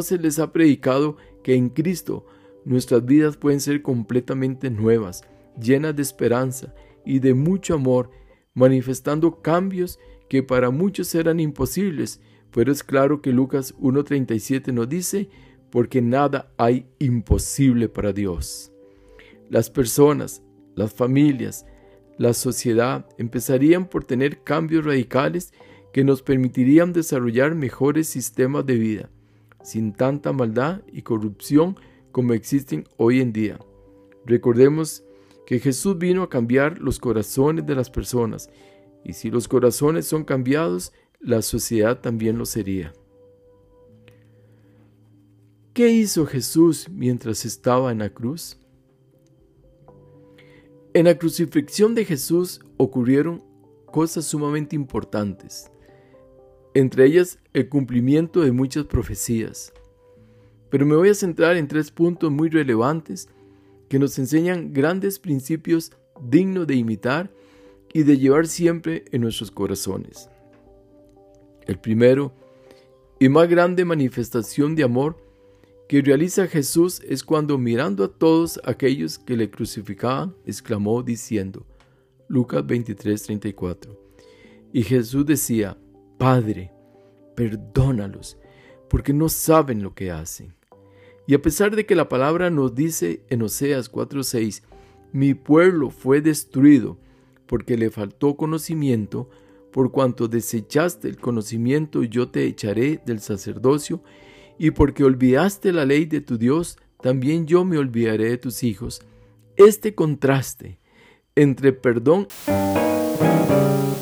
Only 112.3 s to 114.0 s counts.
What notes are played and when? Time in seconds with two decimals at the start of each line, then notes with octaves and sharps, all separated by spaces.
112.48 G2 D4
112.76 A#3 D#4 B4 C#5 G#5
113.20 D#3 E3 G3 A#3 C#4 G#5
113.49 C#3 G3 D5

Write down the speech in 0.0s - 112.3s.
se les ha predicado que en Cristo nuestras vidas pueden ser completamente nuevas, llenas de esperanza y de mucho amor, manifestando cambios que para muchos eran imposibles, pero es claro que Lucas 1.37 nos dice, porque nada hay imposible para Dios. Las personas, las familias, la sociedad empezarían por tener cambios radicales que nos permitirían desarrollar mejores sistemas de vida, sin tanta maldad y corrupción como existen hoy en día. Recordemos que Jesús vino a cambiar los corazones de las personas, y si los corazones son cambiados, la sociedad también lo sería. ¿Qué hizo Jesús mientras estaba en la cruz? En la crucifixión de Jesús ocurrieron cosas sumamente importantes, entre ellas el cumplimiento de muchas profecías. Pero me voy a centrar en tres puntos muy relevantes que nos enseñan grandes principios dignos de imitar y de llevar siempre en nuestros corazones. El primero y más grande manifestación de amor que realiza Jesús es cuando mirando a todos aquellos que le crucificaban, exclamó diciendo, Lucas 23:34, y Jesús decía, Padre, perdónalos, porque no saben lo que hacen. Y a pesar de que la palabra nos dice en Oseas 4:6, mi pueblo fue destruido porque le faltó conocimiento, por cuanto desechaste el conocimiento yo te echaré del sacerdocio, y porque olvidaste la ley de tu Dios, también yo me olvidaré de tus hijos. Este contraste entre perdón